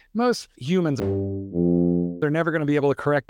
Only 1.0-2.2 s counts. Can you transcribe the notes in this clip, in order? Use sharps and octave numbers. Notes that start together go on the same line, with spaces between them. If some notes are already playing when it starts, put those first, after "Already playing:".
Already playing: G2
F2